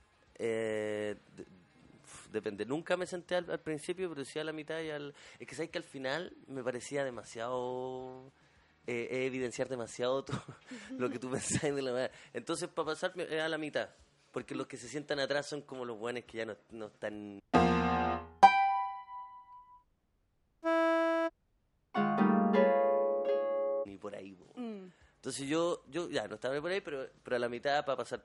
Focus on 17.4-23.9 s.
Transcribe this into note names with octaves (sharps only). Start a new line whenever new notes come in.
E2 F3 A#3
G5 B5
E4
D#3 G#3 F4 F#5 C#6
G3 A3 A#3 D#4 F4
F4 G#4 A4 B4 C#5
G#4 C#5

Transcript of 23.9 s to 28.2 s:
ni por ahí. Mm. Entonces yo, yo ya no estaba por ahí, pero, pero a la mitad para pasar